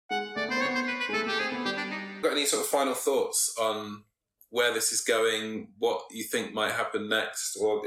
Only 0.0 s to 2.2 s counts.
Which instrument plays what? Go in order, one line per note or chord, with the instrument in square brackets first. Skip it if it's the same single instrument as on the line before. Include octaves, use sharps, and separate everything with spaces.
[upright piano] G#3 [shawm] F#5
[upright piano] A3 [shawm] D5
[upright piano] B3 [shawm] C5
[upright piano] C4
[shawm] C#5
[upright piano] B3
[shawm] C5
B4
B4
[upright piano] G#3
[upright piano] A3 [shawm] A4
[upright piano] A3 [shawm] G4
[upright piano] C4 [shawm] G#4
[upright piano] B3
[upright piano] G3 [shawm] G4
[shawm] D4
D#4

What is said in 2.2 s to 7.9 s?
got any sort of final thoughts on where this is going, what you think might happen next, or